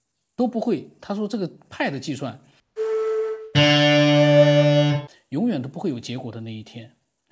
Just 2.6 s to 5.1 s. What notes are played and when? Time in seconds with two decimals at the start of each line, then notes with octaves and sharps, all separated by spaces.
2.78 A4
3.56 D3 D5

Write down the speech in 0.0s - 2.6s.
都不会。他说这个派的计算